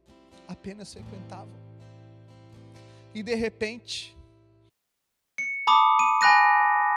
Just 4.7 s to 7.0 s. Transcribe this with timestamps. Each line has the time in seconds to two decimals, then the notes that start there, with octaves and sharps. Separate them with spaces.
5.38 C#7
5.67 A5 B5 D6 D#6
5.99 D#7
6.21 G#5 B5 F#6 A#6 D#7